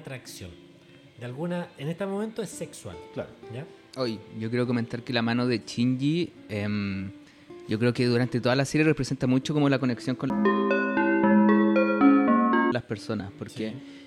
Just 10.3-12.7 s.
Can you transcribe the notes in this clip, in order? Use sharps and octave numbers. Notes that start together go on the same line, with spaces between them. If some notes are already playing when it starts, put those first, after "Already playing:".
Already playing: G#3 C4 E4
G4
C#5
E4
G#3
G#4
C5
C#4
A#3
F4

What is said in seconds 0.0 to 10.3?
atracción. De alguna en este momento es sexual, Claro. ¿ya? Hoy, yo quiero comentar que la mano de Shinji, em, yo creo que durante toda la serie representa mucho como la conexión con